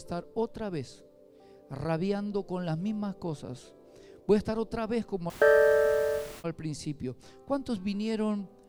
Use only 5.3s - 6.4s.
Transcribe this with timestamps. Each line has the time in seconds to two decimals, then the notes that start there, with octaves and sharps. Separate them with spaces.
5.42 A4 D5 D#5 G6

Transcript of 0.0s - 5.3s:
estar otra vez rabiando con las mismas cosas. Voy a estar otra vez como